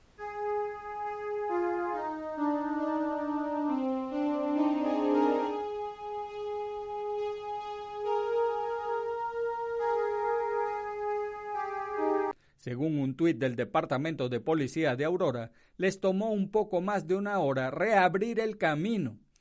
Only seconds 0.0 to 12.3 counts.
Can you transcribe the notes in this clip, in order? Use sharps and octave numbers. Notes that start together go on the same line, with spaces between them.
G#4
G#4
F4
D#4
D4
D4
C4
D4
D#4
G#4
A#4
G#4
G#4
G#4
G#4
A#4
G#4
G#4
G#4
G4
D#4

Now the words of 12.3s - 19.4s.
Según un tuit del Departamento de Policía de Aurora, les tomó un poco más de una hora reabrir el camino.